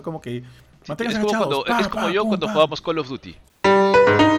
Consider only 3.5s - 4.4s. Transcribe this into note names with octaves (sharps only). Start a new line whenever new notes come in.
G3
B4
G#2
D#4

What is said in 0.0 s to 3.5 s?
Como que Sí, es como, agachados, cuando- pa, es como pa, yo pum, cuando pa. jugábamos Call of Duty.